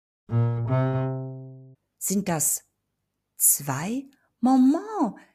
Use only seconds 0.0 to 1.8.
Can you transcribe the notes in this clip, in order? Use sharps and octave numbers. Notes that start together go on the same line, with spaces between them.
A#2
C3